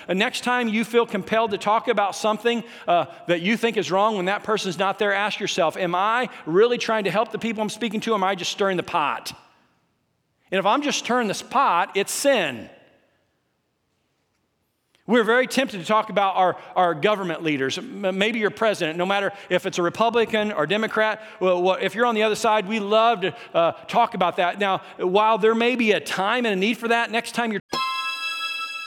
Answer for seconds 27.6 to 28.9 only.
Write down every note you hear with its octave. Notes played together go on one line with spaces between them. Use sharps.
C6 E6 G#6